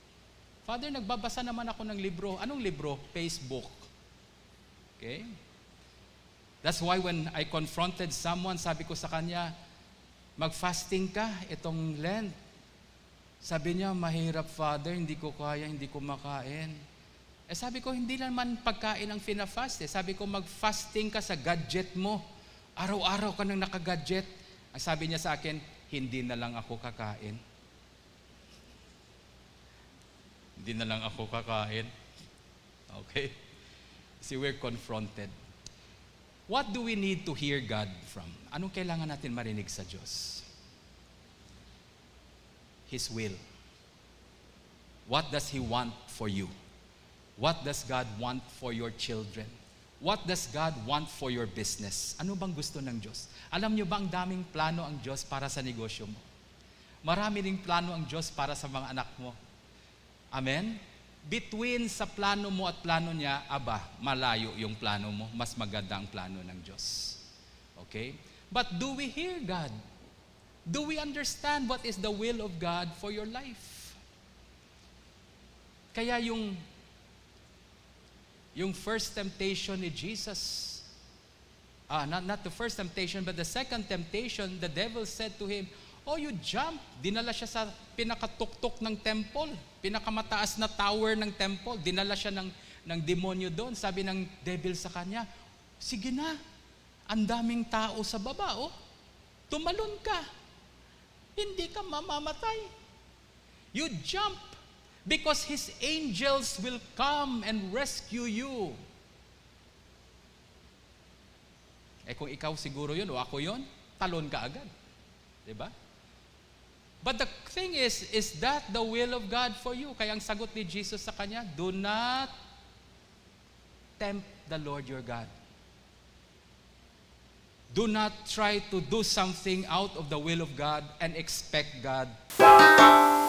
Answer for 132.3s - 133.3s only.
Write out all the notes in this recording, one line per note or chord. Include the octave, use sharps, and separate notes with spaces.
E4 G4 C5 E5 G#5
D#4
D4 C5 E5 G#5 C#6